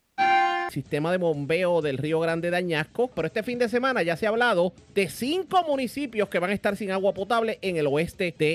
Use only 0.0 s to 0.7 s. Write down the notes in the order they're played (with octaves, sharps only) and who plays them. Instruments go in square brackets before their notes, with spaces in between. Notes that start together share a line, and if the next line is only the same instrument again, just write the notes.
[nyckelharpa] F4 [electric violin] G5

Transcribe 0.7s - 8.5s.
sistema de bombeo del Río Grande de Añasco. Pero este fin de semana ya se ha hablado de cinco municipios que van a estar sin agua potable en el oeste